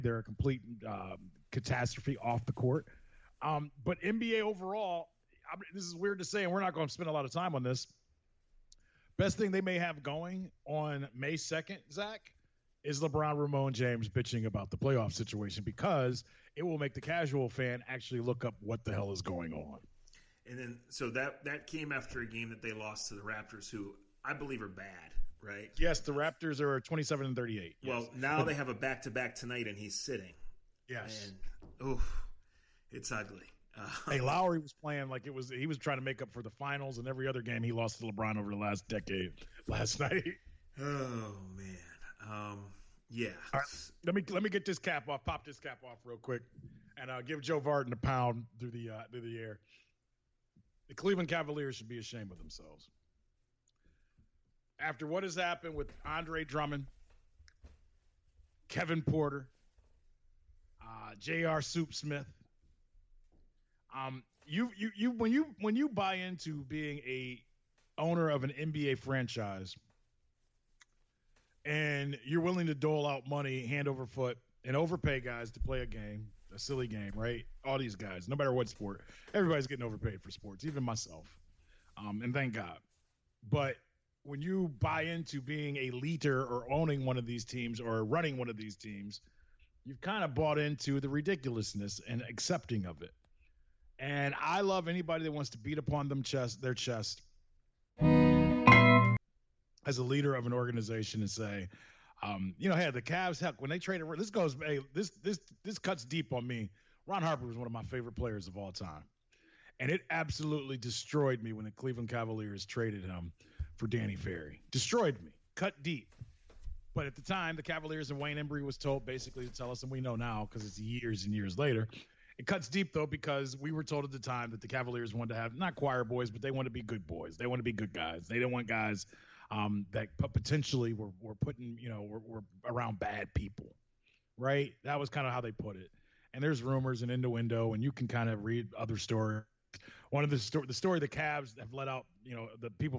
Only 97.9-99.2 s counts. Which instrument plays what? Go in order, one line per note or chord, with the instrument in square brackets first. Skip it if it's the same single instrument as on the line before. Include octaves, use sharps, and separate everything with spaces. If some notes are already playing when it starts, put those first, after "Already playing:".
[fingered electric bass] D#1 D#3 F#3 [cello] B3 D#4
[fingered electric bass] A#2 [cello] G3 [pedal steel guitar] B3 E5 [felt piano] C6 C7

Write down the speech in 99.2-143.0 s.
as a leader of an organization and say, um, you know, hey, the Cavs, heck, when they traded, this goes, hey, this this this cuts deep on me. Ron Harper was one of my favorite players of all time, and it absolutely destroyed me when the Cleveland Cavaliers traded him for Danny Ferry. Destroyed me, cut deep. But at the time, the Cavaliers and Wayne Embry was told basically to tell us, and we know now because it's years and years later. It cuts deep though because we were told at the time that the Cavaliers wanted to have not choir boys, but they want to be good boys. They want to be good guys. They didn't want guys um, that potentially were, were putting, you know, were, were around bad people, right? That was kind of how they put it. And there's rumors and innuendo, and you can kind of read other stories. One of the story, the story the Cavs have let out, you know, the people